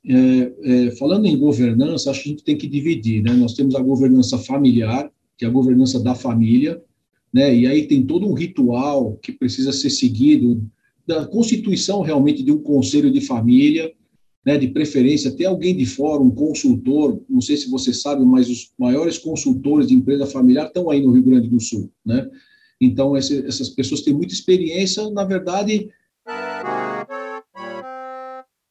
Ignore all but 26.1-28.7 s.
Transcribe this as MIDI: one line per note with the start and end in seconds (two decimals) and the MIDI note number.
26.28 26.62 43
26.28 26.62 59
26.28 26.62 70
26.28 26.62 76
26.28 26.62 81
26.28 26.62 90
26.63 27.02 48
26.63 27.02 51
26.63 27.02 56
26.63 27.02 58
26.63 27.02 66
26.63 27.02 68
27.10 27.38 60
27.10 27.38 69
27.10 27.38 73
27.56 27.80 46
27.56 27.80 55
27.56 27.80 73
27.56 27.80 83
27.80 28.40 60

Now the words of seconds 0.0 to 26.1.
É, é, falando em governança, acho que a gente tem que dividir, né? Nós temos a governança familiar, que é a governança da família, né? E aí tem todo um ritual que precisa ser seguido da constituição realmente de um conselho de família, né? De preferência ter alguém de fora, um consultor. Não sei se você sabe, mas os maiores consultores de empresa familiar estão aí no Rio Grande do Sul, né? Então esse, essas pessoas têm muita experiência, na verdade